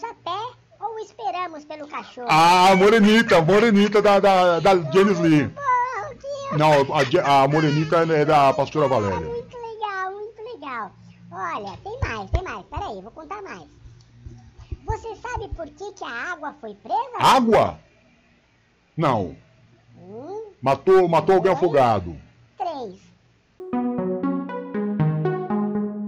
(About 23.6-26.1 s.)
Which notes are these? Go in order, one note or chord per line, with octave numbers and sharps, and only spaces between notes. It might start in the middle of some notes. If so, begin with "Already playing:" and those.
Already playing: F#4
B3
F#3
C#4
B4
G#3
D#3
F#4
G#3
G#3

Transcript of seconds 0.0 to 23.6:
a pé ou esperamos pelo cachorro? Ah, morenita, morenita da, da, da Janis Lee. Não, a, a morenita é da pastora Ah, Valéria. muito legal, muito legal. Olha, tem mais, tem mais. Peraí, vou contar mais. Você sabe por que, que a água foi presa? Água? Não. Um, Matou, matou alguém afogado. três.